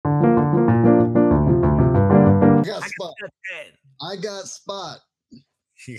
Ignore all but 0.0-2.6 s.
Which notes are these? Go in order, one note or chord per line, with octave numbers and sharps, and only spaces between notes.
D3
F3 A#3
D3
F3 A#3
A#2
F3 A#3 D4
A#2
F3 A#3 D4
D2
C3 F3
D2
C3 F3
G2
D3 G3 A#3 D4
G2
D3 G3 A#3 D4